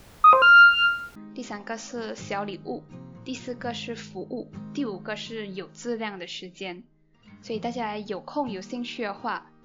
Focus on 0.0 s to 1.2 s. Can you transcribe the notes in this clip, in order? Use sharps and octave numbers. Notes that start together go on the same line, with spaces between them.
D#6
C5
F6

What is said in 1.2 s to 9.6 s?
第三个是小礼物，第四个是服务，第五个是有质量的时间。所以大家有空有兴趣的话。